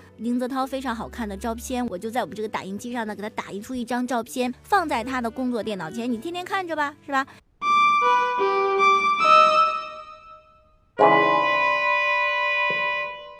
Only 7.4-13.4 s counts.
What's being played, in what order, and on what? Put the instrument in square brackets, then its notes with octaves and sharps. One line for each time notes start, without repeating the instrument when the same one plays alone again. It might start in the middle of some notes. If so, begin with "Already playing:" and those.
[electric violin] D6
B4
G4
D6
D#5 E6
[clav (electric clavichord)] G#2 C#3 E3 [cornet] B4 [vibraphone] D5 B5 C6